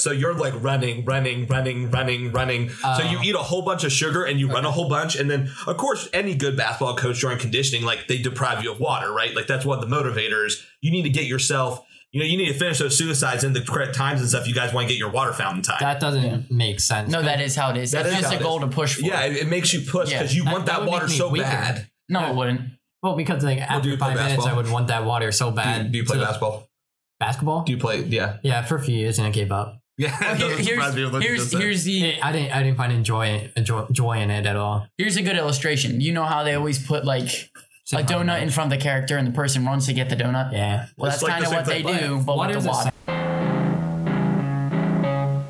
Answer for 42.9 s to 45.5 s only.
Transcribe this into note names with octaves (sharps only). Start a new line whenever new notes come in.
E2 C5
C#3 E3 G3
E2
C#3 E3 G3
C#3
E3 G3 C#4
C#3 C#5